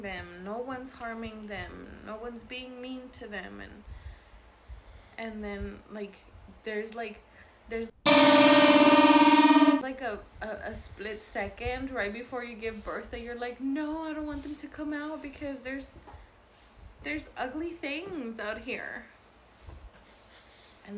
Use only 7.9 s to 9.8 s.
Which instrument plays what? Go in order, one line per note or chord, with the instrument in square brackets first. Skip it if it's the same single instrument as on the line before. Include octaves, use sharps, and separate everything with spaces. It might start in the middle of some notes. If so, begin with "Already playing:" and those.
[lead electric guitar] D4 D#4